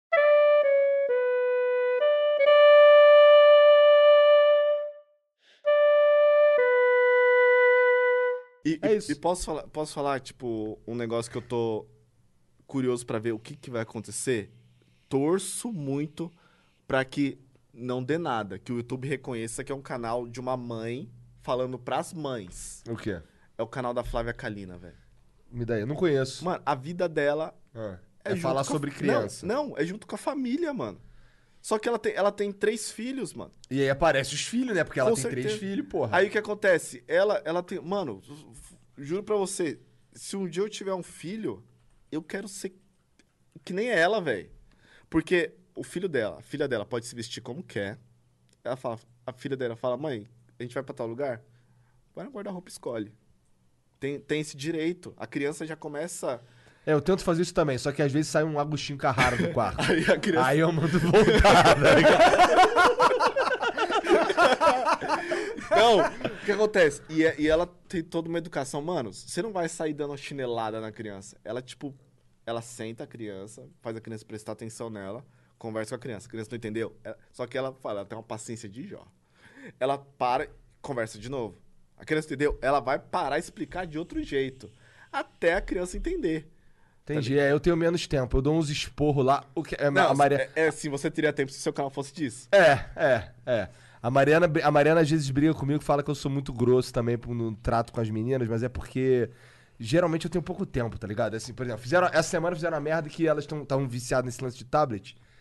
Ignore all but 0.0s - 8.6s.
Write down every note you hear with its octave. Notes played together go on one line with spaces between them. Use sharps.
E5
D5
C#5
B4
D5
C#5
D5
D5
B4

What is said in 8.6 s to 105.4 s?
E, é e- isso. e posso falar, posso falar, tipo, um negócio que eu tô curioso pra ver o que, que vai acontecer? Torço muito pra que não dê nada, que o YouTube reconheça que é um canal de uma mãe falando pras mães. O quê? É o canal da Flávia Kalina, velho. Me dá aí. Eu não conheço. Mano, a vida dela Ah, é, é falar com a- sobre criança. Não, não, é junto com a família, mano. Só que ela tem, ela tem três filhos, mano. E aí aparece os filhos, né? Porque ela Com tem certeza. três filhos, porra. Aí o que acontece? Ela, ela tem. Mano, juro pra você, se um dia eu tiver um filho, eu quero ser que nem ela, velho. Porque o filho dela, a filha dela pode se vestir como quer. Ela fala, a filha dela fala, mãe, a gente vai pra tal lugar? Vai no guarda-roupa e escolhe. Tem, tem esse direito. A criança já começa. É, eu tento fazer isso também, só que às vezes sai um Agostinho Carrara do quarto. Aí a criança. Aí eu mando voltar, tá ligado? Não, o que acontece? E, é- e ela tem toda uma educação. Mano, você não vai sair dando uma chinelada na criança. Ela, tipo, ela senta a criança, faz a criança prestar atenção nela, conversa com a criança. A criança não entendeu. Ela- só que ela fala, ela tem uma paciência de Jó. Ela para e conversa de novo. A criança entendeu? Ela vai parar e explicar de outro jeito. Até a criança entender. Entendi, é, eu tenho menos tempo. Eu dou uns esporros lá. O que, é, Não, a Maria... é, é assim, você teria tempo se o seu canal fosse disso. É, é, é. A Mariana, a Mariana às vezes briga comigo, fala que eu sou muito grosso também no trato com as meninas, mas é porque geralmente eu tenho pouco tempo, tá ligado? Assim, por exemplo, fizeram, essa semana fizeram uma merda que elas estavam viciadas nesse lance de tablet.